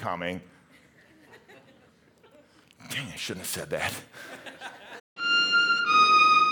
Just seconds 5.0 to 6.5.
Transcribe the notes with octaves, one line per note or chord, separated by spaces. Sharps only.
F6
D#6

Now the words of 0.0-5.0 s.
coming. Dang, I shouldn't have said that.